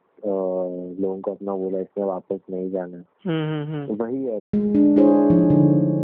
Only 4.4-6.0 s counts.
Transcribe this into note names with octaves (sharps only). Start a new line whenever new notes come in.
G#3
D4
D4 E4 G#4 C5 C#5
F3 D#4
D3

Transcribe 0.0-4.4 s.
लोगों को अपना वो लाइफ में वापस नहीं जाना है हम्म हम्म। हम्म वही है